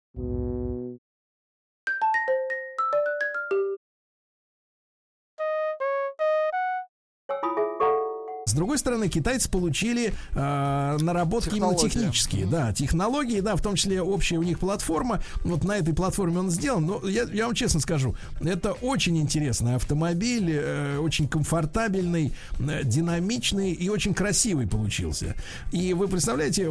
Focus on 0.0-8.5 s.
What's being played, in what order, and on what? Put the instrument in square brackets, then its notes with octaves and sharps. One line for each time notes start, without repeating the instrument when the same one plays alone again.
[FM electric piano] A#1 D#2 G#2 [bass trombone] B2
[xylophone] G6
A5
A#6
C5
A#6
E6
D5
F#6
G#6
F6
G4
[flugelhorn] D#5
C#5
D#5
F#5
[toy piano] C#5 G5 G#5 E6
E4 F4 G#5 B5 D#6
G#4 E5 G#5
G4 A4 D5 F5 F#5 A#5
F#5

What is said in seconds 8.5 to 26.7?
с другой стороны, китайцы получили э, наработки именно технические, да, технологии, да, в том числе общая у них платформа. Вот на этой платформе он сделан. Но я, я вам честно скажу, это очень интересный автомобиль, э, очень комфортабельный, э, динамичный и очень красивый получился. И вы представляете,